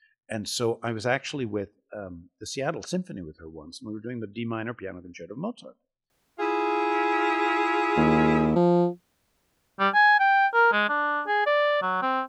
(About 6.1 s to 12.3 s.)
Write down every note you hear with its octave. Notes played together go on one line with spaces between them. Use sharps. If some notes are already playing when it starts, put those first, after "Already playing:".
E4 F4 G#4
D#2
F3
G3
G#5
G5
A#4
G#3
D4
G#4
D5
F#3
C4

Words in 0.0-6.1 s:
And so I was actually with um, the Seattle Symphony with her once, and we were doing the D minor piano concerto of Mozart,